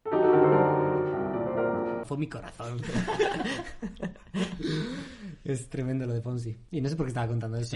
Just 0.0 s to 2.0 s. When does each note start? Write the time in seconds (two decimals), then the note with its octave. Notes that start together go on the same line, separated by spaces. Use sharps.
0.05 A4
0.12 F#3 D#4 G4
0.23 F#4 A4
0.33 D3 G4 A#4
0.42 A4 C5
0.52 F#2 A#4 D5
0.73 F#3
0.93 F#3
1.13 C2
1.33 A#2 D5
1.46 C5
1.54 A#2 A#4 D5
1.73 A#1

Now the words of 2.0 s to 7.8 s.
fue mi corazón. es tremendo lo de Fonsi. Y no sé por qué estaba contando esto.